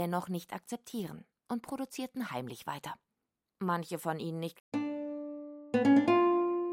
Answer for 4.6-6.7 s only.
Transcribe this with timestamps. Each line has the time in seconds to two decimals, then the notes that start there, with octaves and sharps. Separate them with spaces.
4.74 D4
5.74 B3
5.85 C#4
5.96 D4
6.08 F4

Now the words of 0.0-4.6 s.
dennoch nicht akzeptieren und produzierten heimlich weiter. Manche von ihnen nicht